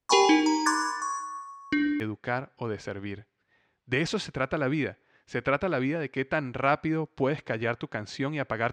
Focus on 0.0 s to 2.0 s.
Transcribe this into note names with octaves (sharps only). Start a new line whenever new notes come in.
G4 A#4 G5 G#5 B5 C#6
D#4
A#5
B5 C6 D6 F#6 G#6 A6
C#6
D4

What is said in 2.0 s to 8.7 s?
educar o de servir. De eso se trata la vida. Se trata la vida de qué tan rápido puedes callar tu canción y apagar